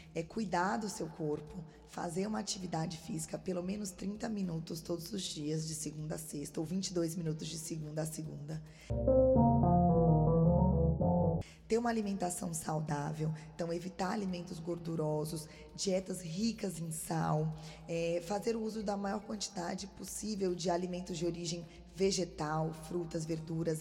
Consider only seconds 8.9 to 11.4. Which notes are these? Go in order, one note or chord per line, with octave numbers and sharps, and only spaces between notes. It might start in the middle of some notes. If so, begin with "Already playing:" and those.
Already playing: C2 A#2
C4
E1 E2 C#3 A#3
F3
A#1 A#2 E3
D#3
E3
D2 C#3 F3
F#3
E3
G1 F#2 D3 F3
E3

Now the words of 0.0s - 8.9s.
é cuidar do seu corpo, fazer uma atividade física pelo menos 30 minutos todos os dias, de segunda a sexta, ou 22 minutos de segunda a segunda